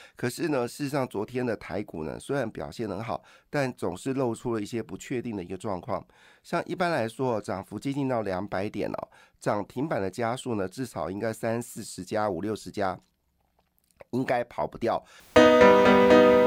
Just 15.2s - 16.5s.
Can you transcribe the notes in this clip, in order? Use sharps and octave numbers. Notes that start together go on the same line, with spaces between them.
B3 D#4
G3 B3
G3 B3
B3 D#4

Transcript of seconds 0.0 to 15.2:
可是呢，事实上昨天的台股呢，虽然表现很好，但总是露出了一些不确定的一个状况。像一般来说，涨幅接近到两百点哦，涨停板的家数呢，至少应该三四十家、五六十家。应该跑不掉，